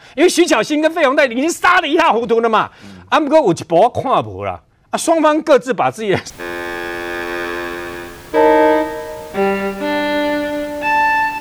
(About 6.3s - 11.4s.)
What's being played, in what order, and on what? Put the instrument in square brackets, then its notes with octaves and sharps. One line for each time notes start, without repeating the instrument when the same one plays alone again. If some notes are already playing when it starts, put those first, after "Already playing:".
[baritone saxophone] F2
[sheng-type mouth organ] D#4 [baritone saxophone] E4 [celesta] A#4 C#5 A5
[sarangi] G3
D4
A5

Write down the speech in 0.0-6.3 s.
因为徐巧芯跟费鸿泰已经杀得一塌糊涂了嘛。阿姆哥有一波看无了啊，双方各自把自己